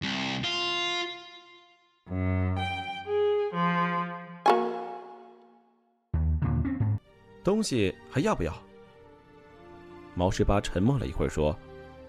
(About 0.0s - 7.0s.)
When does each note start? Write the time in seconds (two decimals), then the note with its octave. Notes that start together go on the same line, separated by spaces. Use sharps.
0.02 C2
0.44 F4
2.08 F#2
2.58 G5
3.06 G#4
3.55 F3
4.46 A#3 F#4 G#5
6.14 D#2
6.42 D#2 A#2 D3
6.65 C4 C#4
6.80 G#2